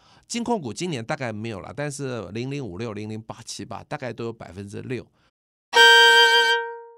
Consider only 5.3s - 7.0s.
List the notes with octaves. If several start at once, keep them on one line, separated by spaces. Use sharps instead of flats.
A#4 G6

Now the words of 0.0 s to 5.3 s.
金控股今年大概没有了，但是零零五六、零零八七八大概都有百分之六，